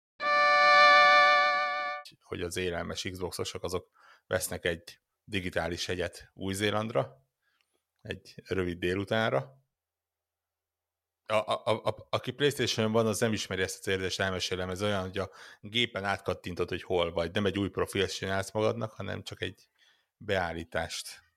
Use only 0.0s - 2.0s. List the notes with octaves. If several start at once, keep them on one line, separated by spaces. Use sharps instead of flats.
D5 F#5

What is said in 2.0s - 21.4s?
hogy az élelmes Xboxosok azok vesznek egy digitális hegyet Új-Zélandra, egy rövid délutánra, a, a, a, aki playstation van, az nem ismeri ezt az érdés, elmesélem, ez olyan, hogy a gépen átkattintod, hogy hol vagy. Nem egy új profil csinálsz magadnak, hanem csak egy beállítást.